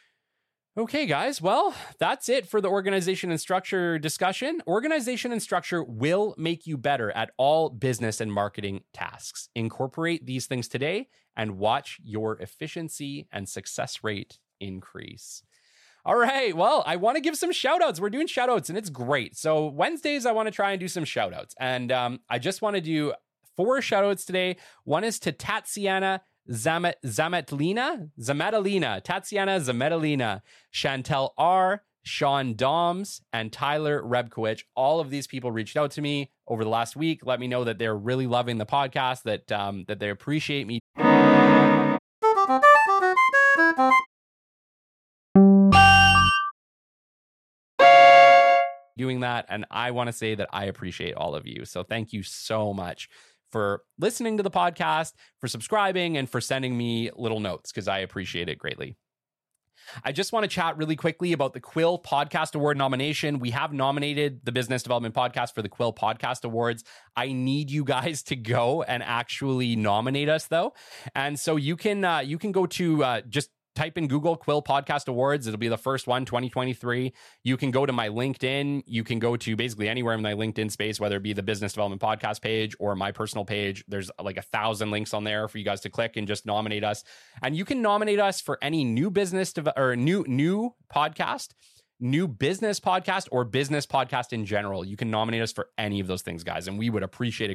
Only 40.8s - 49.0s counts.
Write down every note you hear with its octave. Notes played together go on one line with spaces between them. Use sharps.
D3 D#3 G#3 B3 C#4 D#4
A4
G4
C4
D5
A5
G4
F#4
C6
C#5
E4
C4
C6
G3
F#1 G5 D6 G6 F7
D6
C#5 F5